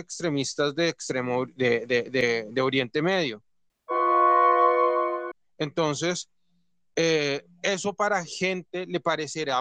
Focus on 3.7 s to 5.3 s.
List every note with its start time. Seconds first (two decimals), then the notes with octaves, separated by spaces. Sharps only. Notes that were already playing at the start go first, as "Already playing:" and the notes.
3.90 F4 B4 D#5 F#5 C6 C#6